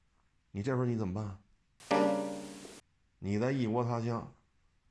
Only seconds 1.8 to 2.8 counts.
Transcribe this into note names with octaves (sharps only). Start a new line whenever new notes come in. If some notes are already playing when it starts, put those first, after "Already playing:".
C#3 G3 A#3 D4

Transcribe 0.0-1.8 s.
你这时候你怎么办？